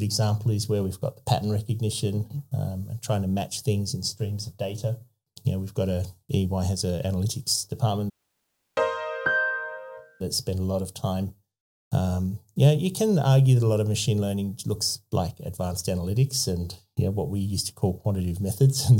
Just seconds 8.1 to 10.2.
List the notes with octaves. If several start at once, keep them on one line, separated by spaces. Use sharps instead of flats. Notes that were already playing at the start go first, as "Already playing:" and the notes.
A#4 C5 D#5
G6